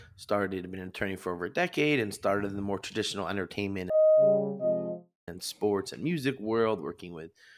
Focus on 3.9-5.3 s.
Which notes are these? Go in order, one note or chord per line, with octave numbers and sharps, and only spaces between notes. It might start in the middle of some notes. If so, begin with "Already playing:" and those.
Already playing: D#5
C#3 G3
C3 F3 G#3 D#5